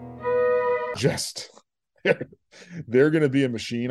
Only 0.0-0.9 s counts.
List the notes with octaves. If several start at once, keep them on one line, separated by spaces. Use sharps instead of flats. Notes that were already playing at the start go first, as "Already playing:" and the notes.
Already playing: E2 B2 A#3
B4 D#5